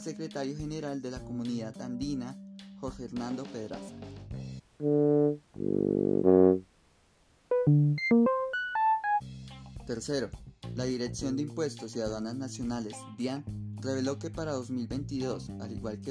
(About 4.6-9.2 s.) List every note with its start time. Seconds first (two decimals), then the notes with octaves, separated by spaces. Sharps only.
4.82 D3
5.57 G1
6.24 F#2
7.51 B4
7.67 D3
7.98 C7
8.11 A#3
8.26 C5
8.53 F#6
8.75 A5
9.04 G#5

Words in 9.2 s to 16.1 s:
Tercero, la Dirección de Impuestos y Aduanas Nacionales, DIAN, reveló que para 2022, al igual que